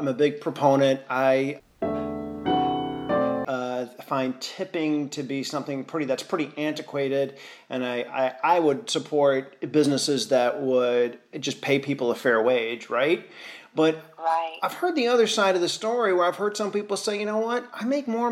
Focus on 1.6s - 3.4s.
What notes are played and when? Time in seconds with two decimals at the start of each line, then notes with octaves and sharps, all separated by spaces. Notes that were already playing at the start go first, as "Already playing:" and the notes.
1.82 E2 D3 A3 E5
2.45 D2 C3 E3 A3 F#5
3.09 B2 A3 C4 D5